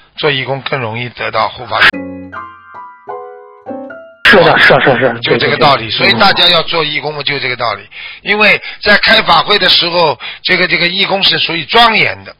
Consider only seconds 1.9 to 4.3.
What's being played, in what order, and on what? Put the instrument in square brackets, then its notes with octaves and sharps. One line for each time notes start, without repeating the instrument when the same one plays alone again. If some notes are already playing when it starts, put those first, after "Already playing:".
[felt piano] F#2 C#4 C5 B6 D#7
C6 D6 D#6 F6 G6
B5
G#4 B4 F#5 B5 C6
C4 D4 C5 C#5 G5
E5 F6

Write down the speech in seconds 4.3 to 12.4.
是的，是是是，就这个道理。所以大家要做义工，就这个道理。因为在开法会的时候，这个这个义工是属于庄严的。